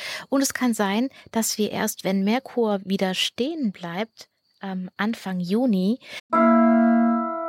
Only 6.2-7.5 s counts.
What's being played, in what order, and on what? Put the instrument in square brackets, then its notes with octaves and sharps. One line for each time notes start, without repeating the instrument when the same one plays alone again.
[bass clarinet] A#3 [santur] E4 F5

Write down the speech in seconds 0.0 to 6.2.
Und es kann sein, dass wir erst, wenn Merkur wieder stehen bleibt, ähm, Anfang Juni,